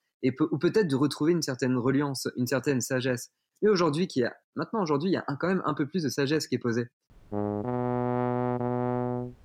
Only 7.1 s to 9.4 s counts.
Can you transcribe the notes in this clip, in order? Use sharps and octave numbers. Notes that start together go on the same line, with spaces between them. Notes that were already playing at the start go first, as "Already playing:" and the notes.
G#2
B2
B2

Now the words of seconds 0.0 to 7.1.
et ou peut-être de retrouver une certaine reliance, une certaine sagesse. Mais aujourd'hui, qui a, maintenant, aujourd'hui, il y a quand même un peu plus de sagesse qui est posée.